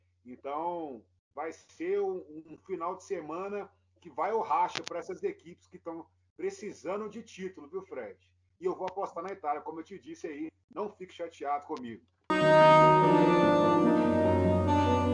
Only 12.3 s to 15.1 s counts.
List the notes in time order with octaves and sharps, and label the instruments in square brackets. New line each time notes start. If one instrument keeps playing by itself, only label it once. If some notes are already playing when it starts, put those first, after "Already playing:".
Already playing: [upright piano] F#3 [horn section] D#4
[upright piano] D#3
D#3
F#3
[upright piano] F3 [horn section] D4
[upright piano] F3
G#2
F3
[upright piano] A#3 [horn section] D#4
[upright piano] F#2
F#2
F#2
[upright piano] B2 [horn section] D4
[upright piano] B3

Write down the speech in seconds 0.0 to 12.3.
Então, vai ser um, um final de semana que vai o racha para essas equipes que estão precisando de título, viu, Fred? E eu vou apostar na Itália, como eu te disse aí, não fique chateado comigo.